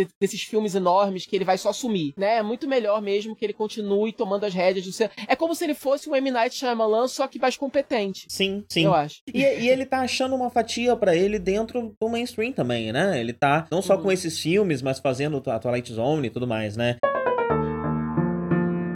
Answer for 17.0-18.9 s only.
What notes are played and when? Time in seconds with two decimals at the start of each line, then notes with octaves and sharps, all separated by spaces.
17.03 C#5
17.15 C5
17.26 B4
17.38 A#4
17.49 D#2 A4
17.84 D#2
18.17 F3
18.51 F3